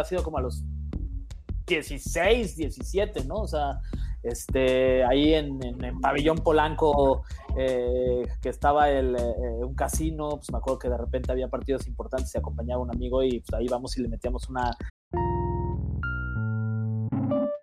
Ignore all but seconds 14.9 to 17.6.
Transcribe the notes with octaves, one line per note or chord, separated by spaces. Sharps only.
B1 E2 F4 A#5
B1 F6
A2
G#2 C3 A3 C4 C#4
D5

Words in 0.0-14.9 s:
sido como a los 16, 17, ¿no? O sea, este, ahí en, en, Pabellón Polanco, eh, que estaba el, eh, un casino, pues me acuerdo que de repente había partidos importantes, se acompañaba un amigo y pues ahí vamos y le metíamos una,